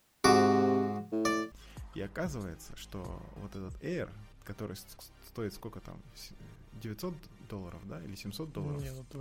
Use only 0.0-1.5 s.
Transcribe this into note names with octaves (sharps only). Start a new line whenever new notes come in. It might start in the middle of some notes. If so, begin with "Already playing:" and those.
G#2 C3 F#4 D6
A2
D5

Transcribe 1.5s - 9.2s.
И оказывается, что вот этот Air, который стоит сколько там, 900 долларов, да, или 700 долларов Нет, это 800.